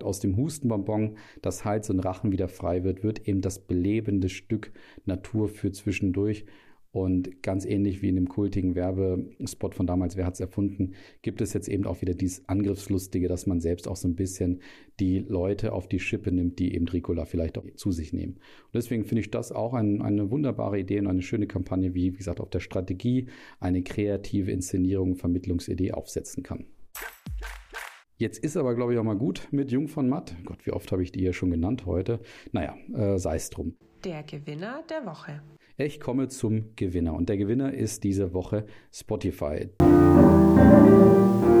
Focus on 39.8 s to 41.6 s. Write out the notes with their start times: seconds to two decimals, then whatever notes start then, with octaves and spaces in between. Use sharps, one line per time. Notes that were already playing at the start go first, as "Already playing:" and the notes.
Already playing: F2 D3 F3
40.13 E2 E3 G3
40.56 A2 E3 G3 C4
40.71 D4
40.85 G4
40.99 A#2 G3
41.42 A#2 F3